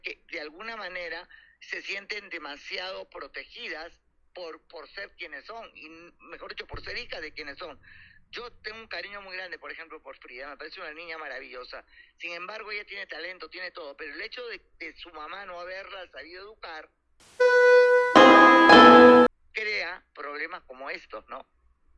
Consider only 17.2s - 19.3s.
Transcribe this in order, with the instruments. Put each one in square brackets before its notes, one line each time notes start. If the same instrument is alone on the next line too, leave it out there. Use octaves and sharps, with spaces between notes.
[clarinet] B4
[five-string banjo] C4 G#4 [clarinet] E4
[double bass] B3 [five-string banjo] A4 G#5